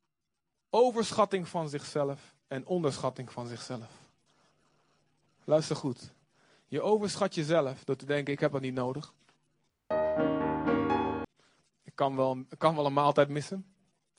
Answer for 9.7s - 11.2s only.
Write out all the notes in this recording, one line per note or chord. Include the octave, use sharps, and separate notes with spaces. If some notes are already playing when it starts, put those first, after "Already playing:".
D#2 D#5
D#3 A#3 C#4
D#2
D#3 A#3 C#4
D#2 G#5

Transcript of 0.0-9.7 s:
Overschatting van zichzelf en onderschatting van zichzelf. Luister goed. Je overschat jezelf door te denken, ik heb dat niet nodig.